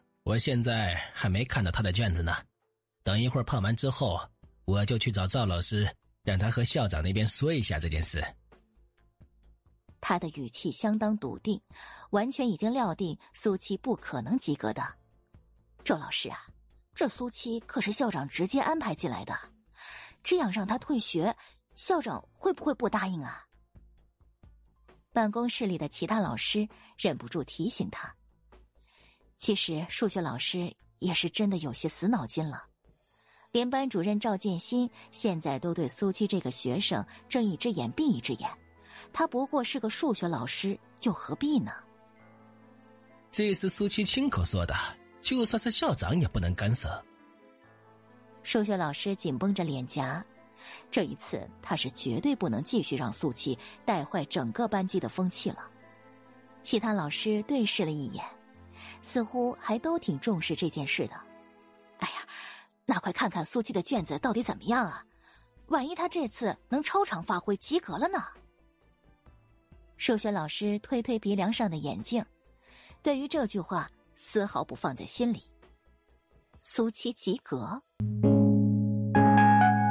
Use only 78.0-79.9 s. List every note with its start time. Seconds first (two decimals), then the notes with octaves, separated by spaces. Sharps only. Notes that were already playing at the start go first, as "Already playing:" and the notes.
Already playing: A2 G#3
78.23 A2 G#3 C#4
79.15 A2 G#3 C#4 G#5
79.37 G#5
79.61 F#5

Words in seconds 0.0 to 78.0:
我现在还没看到他的卷子呢。等一会儿判完之后，我就去找赵老师，让他和校长那边说一下这件事。他的语气相当笃定，完全已经料定苏七不可能及格的。周老师啊，这苏七可是校长直接安排进来的，这样让他退学，校长会不会不答应啊？办公室里的其他老师忍不住提醒他。其实数学老师也是真的有些死脑筋了，连班主任赵建新现在都对苏七这个学生睁一只眼闭一只眼。他不过是个数学老师，又何必呢？这是苏七亲口说的，就算是校长也不能干涉。数学老师紧绷着脸颊，这一次他是绝对不能继续让苏七带坏整个班级的风气了。其他老师对视了一眼。似乎还都挺重视这件事的。哎呀，那快看看苏七的卷子到底怎么样啊？万一他这次能超常发挥，及格了呢？数学老师推推鼻梁上的眼镜，对于这句话丝毫不放在心里。苏七及格？